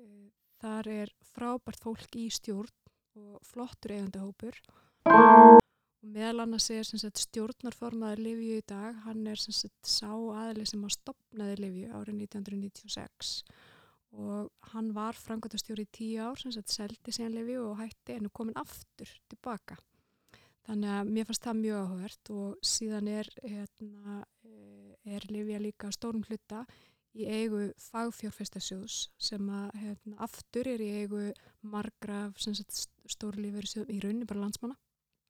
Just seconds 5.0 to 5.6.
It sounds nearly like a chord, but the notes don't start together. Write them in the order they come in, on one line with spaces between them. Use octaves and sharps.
E4 C5 A3 A#3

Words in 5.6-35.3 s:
og meðal annars er sagt, stjórnarformaður Livju í dag, hann er sagt, sá aðli sem að stopnaði Livju árið 1996 og hann var framkvæmtastjóri í tíu ár sagt, seldi síðan Livju og hætti en er komin aftur tilbaka. Þannig að mér fannst það mjög áhugavert og síðan er, hérna, eh, er Livja líka stórum hluta í eigu fagfjárfestasjóðs sem að hérna, aftur er í eigu margra stórlífur í rauninni bara landsmanna.